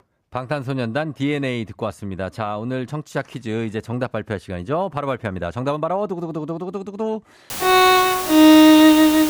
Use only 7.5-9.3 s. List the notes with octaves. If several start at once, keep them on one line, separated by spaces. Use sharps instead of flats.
F#4
D#4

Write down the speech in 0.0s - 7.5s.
방탄소년단 DNA 듣고 왔습니다. 자, 오늘 청취자 퀴즈 이제 정답 발표할 시간이죠. 바로 발표합니다. 정답은 바로 두구두구두구두구두구두구